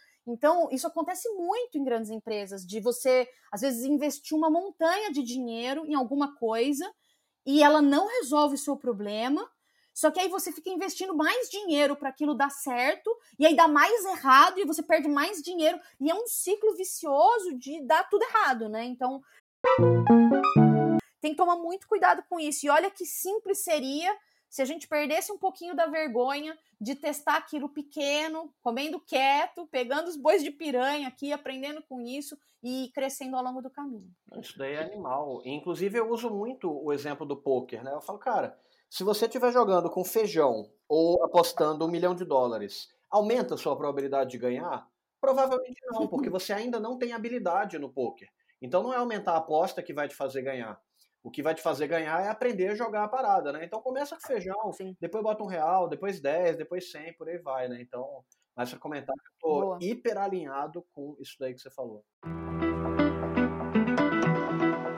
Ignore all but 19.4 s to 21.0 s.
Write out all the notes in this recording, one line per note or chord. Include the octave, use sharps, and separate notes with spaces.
B4 C5 A#5 B5 D6 E6
A#2 F3 B4
A#3 G#5
C#4 G4 F#5
D6 D#6 D#7
D3 A3 E4 F#5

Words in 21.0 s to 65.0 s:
tem que tomar muito cuidado com isso. E olha que simples seria se a gente perdesse um pouquinho da vergonha de testar aquilo pequeno, comendo quieto, pegando os bois de piranha aqui, aprendendo com isso e crescendo ao longo do caminho. Isso daí é animal. Inclusive, eu uso muito o exemplo do poker, né? Eu falo, cara, se você estiver jogando com feijão ou apostando um milhão de dólares, aumenta a sua probabilidade de ganhar? Provavelmente não, porque você ainda não tem habilidade no poker. Então não é aumentar a aposta que vai te fazer ganhar. O que vai te fazer ganhar é aprender a jogar a parada, né? Então começa com feijão, Sim. depois bota um real, depois 10, depois 100, por aí vai, né? Então, mais para comentar, eu tô Boa. hiper alinhado com isso daí que você falou.